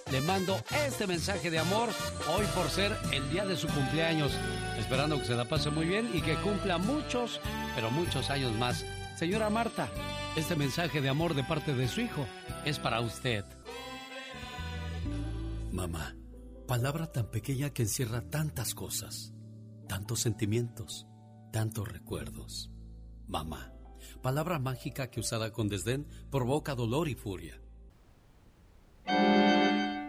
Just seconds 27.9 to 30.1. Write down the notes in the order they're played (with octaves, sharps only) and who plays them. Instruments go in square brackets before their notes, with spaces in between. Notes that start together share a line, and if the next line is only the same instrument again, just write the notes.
[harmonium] F3 G3 [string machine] G#3 F4 G4 [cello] D4 [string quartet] F#5 G6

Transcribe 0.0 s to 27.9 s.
le mando este mensaje de amor hoy por ser el día de su cumpleaños. Esperando que se la pase muy bien y que cumpla muchos, pero muchos años más. Señora Marta, este mensaje de amor de parte de su hijo es para usted. Mamá, palabra tan pequeña que encierra tantas cosas, tantos sentimientos, tantos recuerdos. Mamá, palabra mágica que usada con desdén provoca dolor y furia,